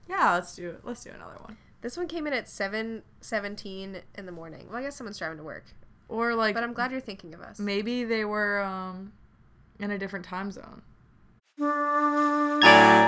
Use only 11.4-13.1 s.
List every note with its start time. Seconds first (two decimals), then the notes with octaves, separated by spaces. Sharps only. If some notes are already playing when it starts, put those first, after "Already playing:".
11.58 D4
12.62 A2 F#3 D5 G#5 A#5 G#6 A6